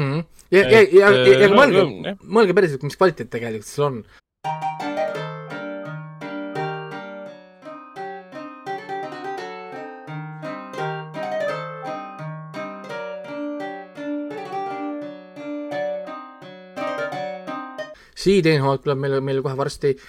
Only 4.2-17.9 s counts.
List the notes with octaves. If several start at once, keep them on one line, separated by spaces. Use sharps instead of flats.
D#3 G5 A#5
G5 A#5
G3 A#3 D4 F#5 A5
D#5 G5
A#4
D#3 A4 C5
G3 A#3 D4
D#3
G3 A#3 D4
D#3 G4 A#4
G3 A#3 D4
F#3
C4 D#4
F#3 G4
C4 D#4
F#3 G4
A4
G4
C4 D#4
F#4
G4
F#3 F#4 A4
C4 D#4
D#3
G3 C4 D#4
C5
D#3 G4 A#4
G3 C4 D#4
F#5
D#5
D5
D#3 A4 C5
G3 C4 D#4
D#3
G3 C4 D#4
C5
F#3 A#4 D5
A#3 D4
F#3 G4
A#3 D4
F#3 A4
G4
F#4
G4
A#3 D4
F#3
A#3 D4
F#3 D5 F#5
C4 D#4
F#3
C4 D#4 D5
C5
A#4 D5
F#3 D5 F#5
C4 D#4
D#5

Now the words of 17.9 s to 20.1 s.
Sea-Dane tuleb meile, meile kohe varsti,